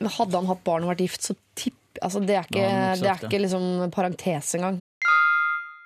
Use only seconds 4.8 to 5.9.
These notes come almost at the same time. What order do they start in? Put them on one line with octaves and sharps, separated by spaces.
C7 F6 D#6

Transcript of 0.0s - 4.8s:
hadde han hatt barn og vært gift, så tipp altså, Det er ikke, nok det er ikke liksom parentes engang.